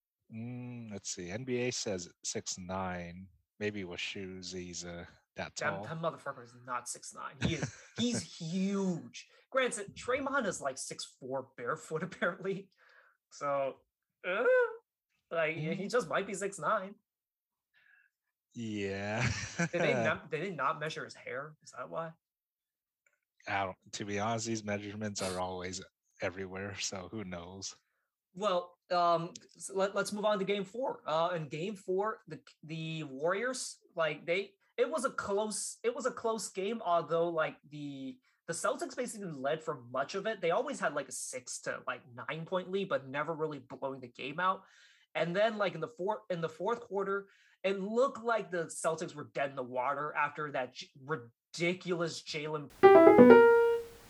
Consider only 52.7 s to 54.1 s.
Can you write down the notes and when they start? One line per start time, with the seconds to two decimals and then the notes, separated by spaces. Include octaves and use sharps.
52.83 G4
52.95 E4
53.07 G#4
53.18 B3
53.30 A#4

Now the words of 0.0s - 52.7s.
Mm, let's see. NBA says six nine. Maybe with shoes, he's uh, that That, tall. that motherfucker is not six nine. He is he's huge. Granted, Draymond is like six four barefoot apparently, so uh, like he he just might be six nine. Yeah. Did they not? Did they not measure his hair? Is that why? I don't, to be honest, these measurements are always everywhere. So who knows? Well, um, so let, us move on to game four. Uh, in game four, the the Warriors, like they, it was a close, it was a close game. Although, like the the Celtics basically led for much of it. They always had like a six to like nine point lead, but never really blowing the game out. And then, like in the fourth in the fourth quarter, it looked like the Celtics were dead in the water after that j- ridiculous Jaylen